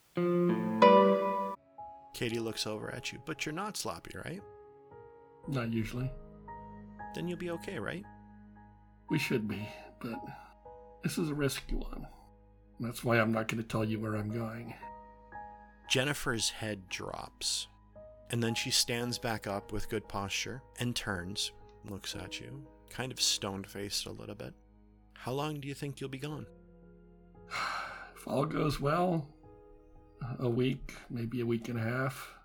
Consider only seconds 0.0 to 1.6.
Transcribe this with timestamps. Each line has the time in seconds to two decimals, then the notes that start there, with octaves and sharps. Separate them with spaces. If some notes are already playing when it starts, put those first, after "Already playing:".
0.17 F3
0.49 A2
0.82 G3 B4 D5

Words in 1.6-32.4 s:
Katie looks over at you, but you're not sloppy, right? Not usually. Then you'll be okay, right? We should be, but this is a risky one. That's why I'm not going to tell you where I'm going. Jennifer's head drops, and then she stands back up with good posture and turns, looks at you, kind of stone faced a little bit. How long do you think you'll be gone? If all goes well, a week, maybe a week and a half.